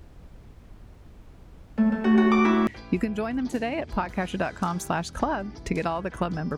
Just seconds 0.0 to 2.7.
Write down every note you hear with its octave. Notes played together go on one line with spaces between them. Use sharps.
A3
A3
F#4
F#4
D6
E4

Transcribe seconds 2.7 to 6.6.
You can join them today at podcacher.com slash club to get all the club member